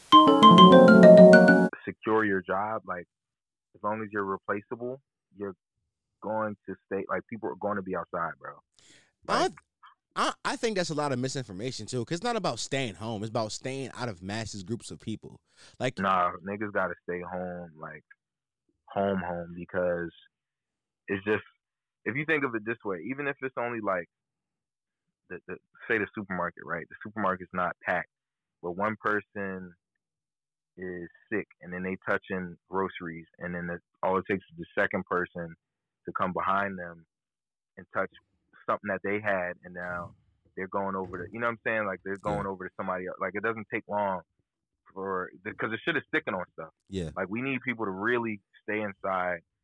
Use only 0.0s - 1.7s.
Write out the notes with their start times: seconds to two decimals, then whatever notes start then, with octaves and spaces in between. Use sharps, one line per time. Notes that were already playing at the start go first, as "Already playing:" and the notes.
0.12 D#4 C6
0.27 C#4 A4
0.42 A3 C6
0.51 F3
0.58 F#3 C6
0.71 C4 C5
0.78 A#3
0.87 A3 F6
0.95 F#3
1.03 F3 D#5
1.17 F#3 D#5
1.32 A#3 F#6
1.48 C#4 F#6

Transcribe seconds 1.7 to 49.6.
secure your job, like as long as you're replaceable, you're going to stay. Like people are going to be outside, bro. Like, I, I I think that's a lot of misinformation too, because it's not about staying home. It's about staying out of masses, groups of people. Like, nah, niggas got to stay home, like home, home, because it's just if you think of it this way, even if it's only like the, the say the supermarket, right? The supermarket's not packed, but one person is sick, and then they touching groceries, and then the, all it takes is the second person to come behind them and touch something that they had, and now they're going over to, you know what I'm saying? Like they're going over to somebody else. Like it doesn't take long for because the shit is sticking on stuff. yeah, Like we need people to really stay inside,